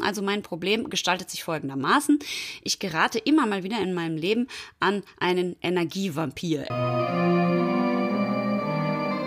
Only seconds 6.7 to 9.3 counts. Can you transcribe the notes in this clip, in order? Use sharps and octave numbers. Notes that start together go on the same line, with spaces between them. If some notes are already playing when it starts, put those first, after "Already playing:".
Already playing: B2 B3 F4 D#5
F3 C4 F4 D5
G3 B3 F4
B2 G#3 C4
D#3 G3 B3 D4 D5
C5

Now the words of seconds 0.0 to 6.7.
Also mein Problem gestaltet sich folgendermaßen. Ich gerate immer mal wieder in meinem Leben an einen Energievampir.